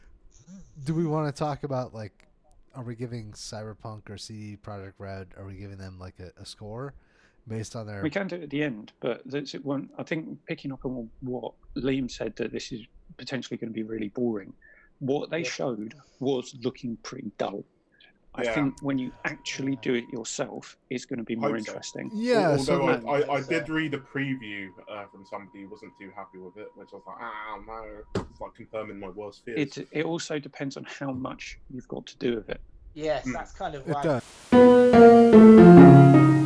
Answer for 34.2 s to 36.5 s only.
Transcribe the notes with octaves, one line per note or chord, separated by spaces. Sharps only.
B3
A#3
A3
F3
C#3
D#4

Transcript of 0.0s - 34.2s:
do we want to talk about like, are we giving Cyberpunk or CD Projekt Red? Are we giving them like a, a score based on their? We can do it at the end, but that's it. One, I think picking up on what Liam said that this is potentially going to be really boring. What they Yeah. showed was looking pretty dull. I Yeah. think when you actually do it yourself, it's going to be more so. interesting. Yeah, Although so I, I, I did read a preview uh, from somebody who wasn't too happy with it, which I was like, ah, no. It's like confirming my worst fears. It it also depends on how much you've got to do with it. Yes, Hmm. that's kind of it what I feel.